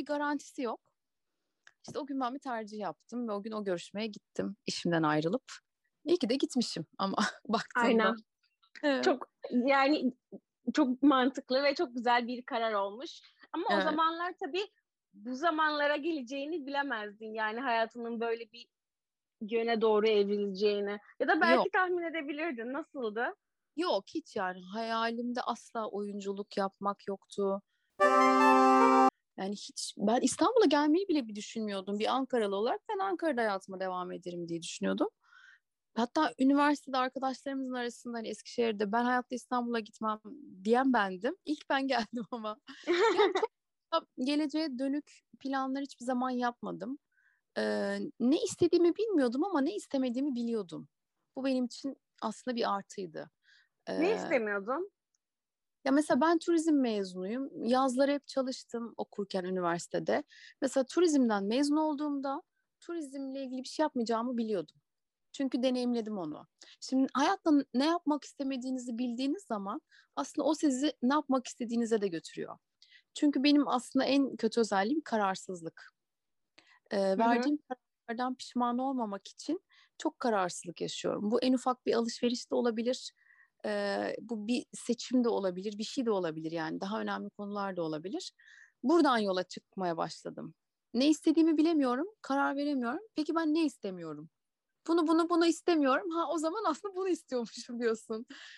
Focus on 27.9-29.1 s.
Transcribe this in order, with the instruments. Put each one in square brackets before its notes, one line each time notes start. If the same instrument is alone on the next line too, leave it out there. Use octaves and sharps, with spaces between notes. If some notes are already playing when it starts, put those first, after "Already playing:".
[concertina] C4 G4 D5
C6
A5
A#4